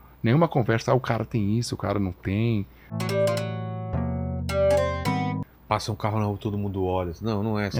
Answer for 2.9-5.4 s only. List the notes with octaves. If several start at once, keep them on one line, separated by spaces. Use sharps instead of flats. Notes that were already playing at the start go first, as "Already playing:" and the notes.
Already playing: A2 E3 A3
F#3
G3
F3
F#3
E2 C3 F3 A#3
G3
C#4
C4
G#2 D#3 G3 B3 C4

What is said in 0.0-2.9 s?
Nenhuma conversa, ah, o cara tem isso, o cara não tem.